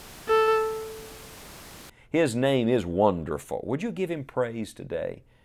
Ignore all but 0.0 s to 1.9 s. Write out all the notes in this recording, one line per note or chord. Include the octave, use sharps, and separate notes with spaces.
A4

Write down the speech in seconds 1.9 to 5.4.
His name is wonderful. Would you give Him praise today?